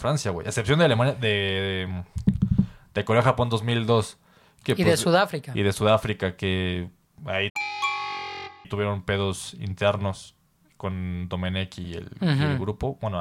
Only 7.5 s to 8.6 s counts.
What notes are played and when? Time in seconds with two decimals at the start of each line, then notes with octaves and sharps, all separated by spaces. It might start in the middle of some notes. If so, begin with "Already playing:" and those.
7.56 G4 G#5 D7
7.82 C#6 D7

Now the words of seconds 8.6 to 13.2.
tuvieron pedos internos con Domenech y el, grupo. Bueno,